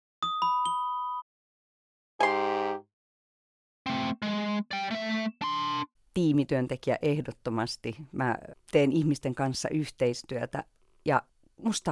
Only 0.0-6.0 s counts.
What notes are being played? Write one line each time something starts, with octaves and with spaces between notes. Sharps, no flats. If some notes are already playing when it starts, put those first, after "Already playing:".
D#6
B5
G7
G#2 G4 G#5 C6
A3 C4
G#3
D5 G5
A3 E5
D4 C6